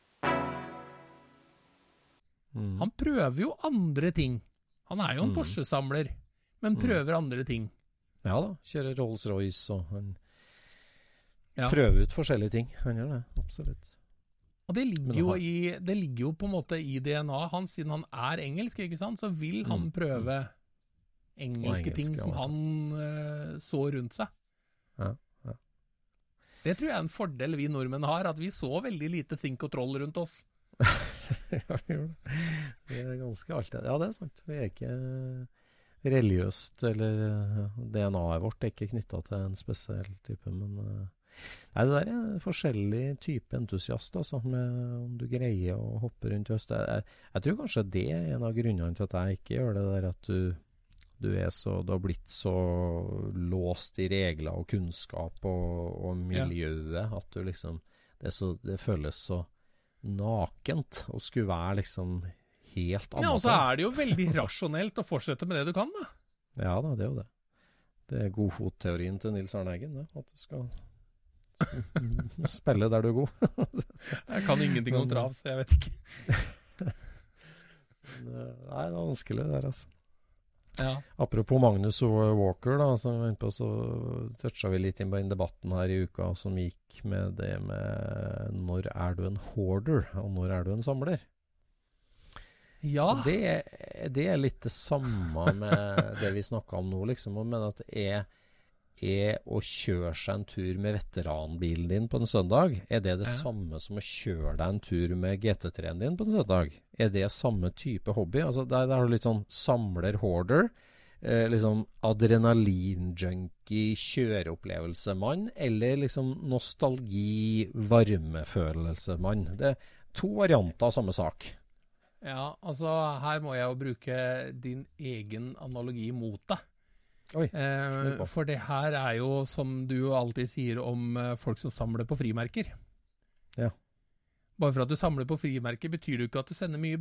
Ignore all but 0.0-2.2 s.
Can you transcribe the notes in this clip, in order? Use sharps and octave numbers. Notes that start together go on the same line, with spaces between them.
E2 C#3 F#3 E4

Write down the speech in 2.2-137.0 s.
Mm. Han prøver jo andre ting. Han er jo en Mm. Porsche-samler, men prøver andre ting. Ja da, kjører Rolls-Royce og han Ja. prøver ut forskjellige ting. Han gjør det, absolutt. Og det ligger, jo i, det ligger jo på en måte i DNA hans, siden han er engelsk, ikke sant, så vil han Mm, prøve engelske engelsk, ting som han uh, så rundt seg. Ja. Det tror jeg er en fordel vi nordmenn har, at vi så veldig lite Think og Troll rundt oss. ja, vi gjorde det. Vi er ganske alltid Ja, det er sant. Vi er ikke religiøst, eller eh, DNA-et vårt er ikke knytta til en spesiell type, men eh, Nei, det der er forskjellig type entusiast, altså, om du greier å hoppe rundt i høst. Jeg, jeg tror kanskje det er en av grunnene til at jeg ikke gjør det der at du du er så, du har blitt så låst i regler og kunnskap og, og miljøet at du liksom det, så, det føles så nakent å skulle være liksom helt Ja, Og så er det jo veldig rasjonelt å fortsette med det du kan, da. Ja da, det er jo det. Det er godfotteorien til Nils Arne Eggen, det. At du skal spille der du er god. Jeg kan ingenting om trav, så jeg vet ikke. Nei, det er vanskelig det der, altså. Ja. Apropos Magnus Walker, da, som vi på, så toucha vi litt inn på den debatten her i uka som gikk med det med når er du en hoarder, og når er du en samler? ja. Det, det er litt det samme med det vi snakka om nå, liksom. Men at det er, er å kjøre seg en tur med veteranbilen din på en søndag, er det det Ja. samme som å kjøre deg en tur med GT3-en din på en søndag? Er det samme type hobby? Altså Der, der har du litt sånn samler-hoarder. Eh, liksom adrenalin-junkie, kjøreopplevelsemann, eller liksom nostalgi-varmefølelsemann. Det er to varianter av samme sak. ja, altså her må jeg jo bruke din egen analogi mot deg. Oi, Eh, for det her er jo, som du alltid sier om eh, folk som samler på frimerker. Ja. Bare for at du samler på frimerker, betyr det jo ikke at du sender mye